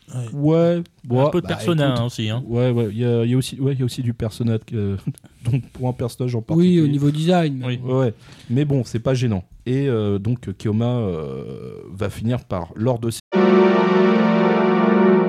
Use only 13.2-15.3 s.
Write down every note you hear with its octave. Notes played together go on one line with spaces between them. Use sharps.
F3 G3 A3 F#4 A#4 D5